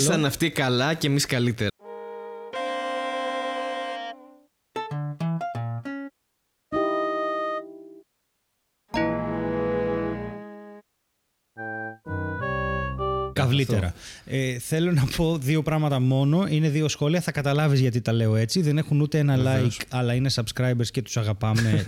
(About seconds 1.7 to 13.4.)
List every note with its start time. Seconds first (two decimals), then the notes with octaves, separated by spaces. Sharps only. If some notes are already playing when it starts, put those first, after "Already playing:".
1.81 G#3 A#4
2.54 C4 D4 A#4 C5 F5
4.76 A4
4.91 D3
5.20 E3
5.41 F5
5.55 A#2
5.85 C#4
6.73 D#4 E4 G4 D#5
8.94 A#1 E3 G#3 A#3 E4 D#5 A#5
11.58 A2 G5
12.07 F#2 D#3 B4
12.41 C2 C3 G3 C#5
12.99 G4 D5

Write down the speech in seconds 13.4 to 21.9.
Καβλύτερα. Ε, θέλω να πω δύο πράγματα μόνο. Είναι δύο σχόλια. Θα καταλάβεις γιατί τα λέω έτσι. Δεν έχουν ούτε ένα Βεβαίως. like, αλλά είναι subscribers και τους αγαπάμε.